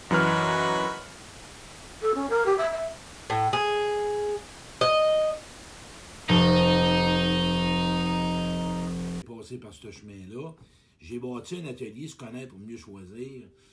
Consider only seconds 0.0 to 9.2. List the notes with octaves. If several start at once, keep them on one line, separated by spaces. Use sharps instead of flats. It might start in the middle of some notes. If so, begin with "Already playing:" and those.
F#2 E3 D#4 F#4 B4 F6
A4
C#4
A#4
G4
E5
E5
A2
G#4
D#5
F1 D#4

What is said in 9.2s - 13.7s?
passé par ce chemin-là. J'ai bâti un atelier, se connaître pour mieux choisir.